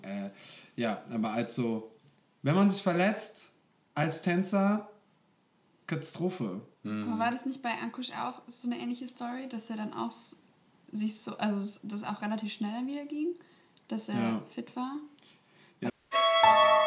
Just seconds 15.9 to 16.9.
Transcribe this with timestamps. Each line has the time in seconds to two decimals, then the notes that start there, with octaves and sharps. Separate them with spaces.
16.13 E5 C#6
16.43 D#5 A5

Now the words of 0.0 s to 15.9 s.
Äh, ja, aber also, wenn man sich verletzt als Tänzer, Katastrophe. Aber war das nicht bei Ankush auch so eine ähnliche Story, dass er dann auch sich so, also das auch relativ schnell dann wieder ging, dass er Ja. fit war? Ja.